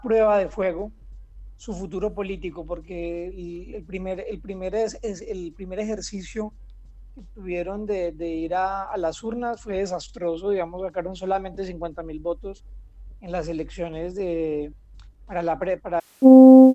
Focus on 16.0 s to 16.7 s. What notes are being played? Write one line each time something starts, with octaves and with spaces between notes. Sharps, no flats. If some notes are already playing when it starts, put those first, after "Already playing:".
C4